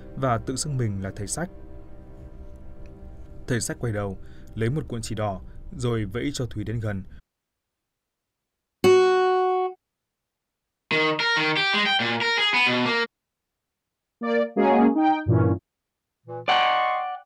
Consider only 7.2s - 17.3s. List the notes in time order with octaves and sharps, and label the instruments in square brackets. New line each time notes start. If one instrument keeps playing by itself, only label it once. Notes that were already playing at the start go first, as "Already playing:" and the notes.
[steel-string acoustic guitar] F#4
[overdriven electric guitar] D#3
A#4
D#3
G4
G#3
G5
A#2
A#4
G#4
B3
B2
A#3
[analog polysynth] A#3 D5
G#3 A#3 C#4 F#4 G#4 A#4
D#4 G5
G2 A#2 E3 C#4
[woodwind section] A#2 E3
[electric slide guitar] D5 F#5 G5 [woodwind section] D#5 C6 C#6